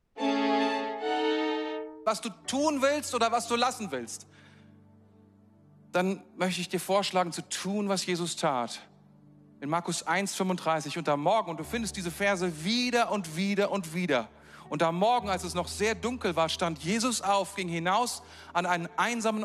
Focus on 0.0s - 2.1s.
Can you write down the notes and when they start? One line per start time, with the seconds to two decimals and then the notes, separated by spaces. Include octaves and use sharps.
0.17 A3 C#4 G#4 A5
0.59 A5
1.01 D#4 A4 F#5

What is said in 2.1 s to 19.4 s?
was du tun willst oder was du lassen willst, dann möchte ich dir vorschlagen zu tun, was Jesus tat. In Markus 1, 35 und am Morgen, und du findest diese Verse wieder und wieder und wieder. Und am Morgen, als es noch sehr dunkel war, stand Jesus auf, ging hinaus an einen einsamen